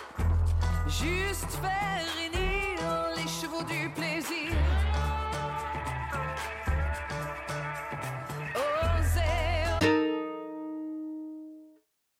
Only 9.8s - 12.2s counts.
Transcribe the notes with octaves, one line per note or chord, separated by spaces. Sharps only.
D#4 A4 A#4